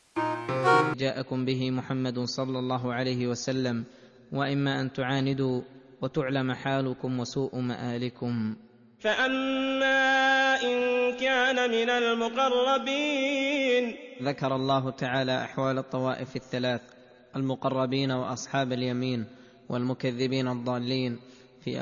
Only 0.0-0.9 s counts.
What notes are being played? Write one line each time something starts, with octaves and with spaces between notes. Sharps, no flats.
A#2 D#4
C3
F#4 A#4
D#3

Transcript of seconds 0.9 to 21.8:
جاءكم به محمد صلى الله عليه وسلم وإما أن تعاندوا وتعلم حالكم وسوء مآلكم. فأما إن كان من المقربين. ذكر الله تعالى أحوال الطوائف الثلاث المقربين وأصحاب اليمين والمكذبين الضالين في